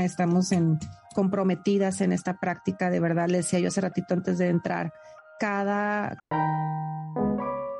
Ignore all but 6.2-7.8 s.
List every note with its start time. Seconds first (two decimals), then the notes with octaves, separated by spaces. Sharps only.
6.31 D#3 G5 A#5 B5
7.16 C#2 G#3 B3
7.38 C#5 B5 D6